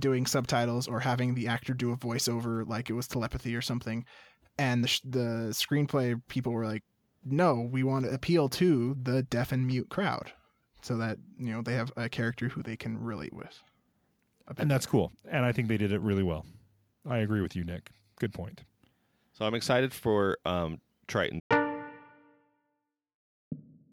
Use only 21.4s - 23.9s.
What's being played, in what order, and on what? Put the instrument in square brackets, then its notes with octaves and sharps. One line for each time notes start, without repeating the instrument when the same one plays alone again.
[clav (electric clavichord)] D4 A#4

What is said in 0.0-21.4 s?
doing subtitles or having the actor do a voiceover, like it was telepathy or something. And the sh- the screenplay people were like, "No, we want to appeal to the deaf and mute crowd, so that you know they have a character who they can relate with." And that's cool. And I think they did it really well. I agree with you, Nick. Good point. So I'm excited for um, Triton